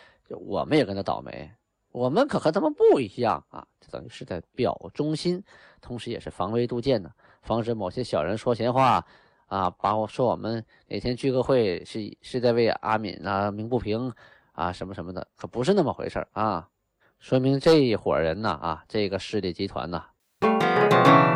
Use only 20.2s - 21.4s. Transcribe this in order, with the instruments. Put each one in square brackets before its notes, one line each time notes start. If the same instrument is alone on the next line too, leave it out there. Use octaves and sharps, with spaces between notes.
[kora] G3 A3 F5
[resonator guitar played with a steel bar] F3 B3 [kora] G4
[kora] C#3 G#3
[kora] B2 F#3 C4 [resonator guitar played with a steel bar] F3
[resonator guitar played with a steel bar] C#3 E3 D4 [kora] F#3 E4 C#5